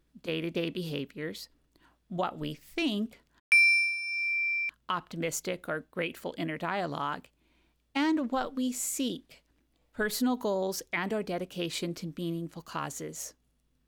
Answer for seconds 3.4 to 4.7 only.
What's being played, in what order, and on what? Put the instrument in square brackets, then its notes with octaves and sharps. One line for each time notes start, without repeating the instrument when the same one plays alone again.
[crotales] D7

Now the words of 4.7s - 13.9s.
optimistic or grateful inner dialogue, and what we seek, personal goals and our dedication to meaningful causes.